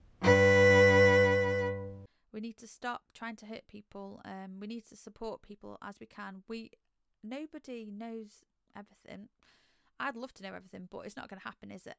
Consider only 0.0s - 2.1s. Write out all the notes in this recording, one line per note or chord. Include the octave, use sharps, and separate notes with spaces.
G2 B4